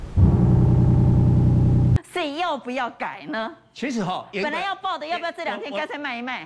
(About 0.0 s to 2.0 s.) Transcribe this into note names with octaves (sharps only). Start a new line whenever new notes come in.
F#2 B2 F3 F#3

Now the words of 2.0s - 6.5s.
所以要不要改呢？其实哈，本来要报的，要不要这两天干脆卖一卖？